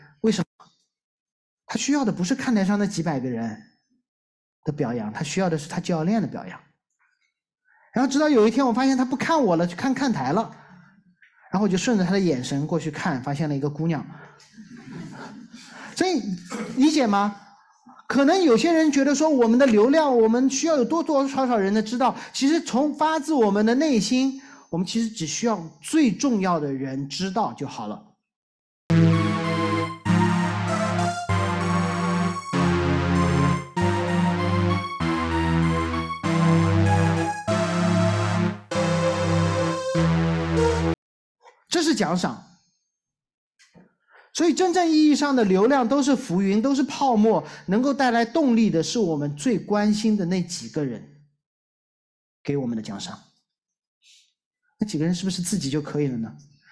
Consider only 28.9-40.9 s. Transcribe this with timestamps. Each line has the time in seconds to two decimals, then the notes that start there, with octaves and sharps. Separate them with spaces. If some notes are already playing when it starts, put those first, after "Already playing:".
Already playing: G#2 E3
29.13 C#6
29.44 C6
30.05 G#2 F3 A#5
30.67 E5
30.98 F5
31.29 G2 F3 C6
31.60 C#6
32.53 F2 C#3 F3
33.15 C6
33.76 G2 F3 A#5
34.07 A#5
34.39 C6
34.70 C#6
35.00 E2 E3 C6
35.31 A#5
35.62 C6
35.93 C#6
36.23 G2 E3 C6
36.86 G#5
37.16 G#5
37.47 G#2 F3 E5
38.71 G2 E3 C5
39.95 E2 E3
40.57 A#4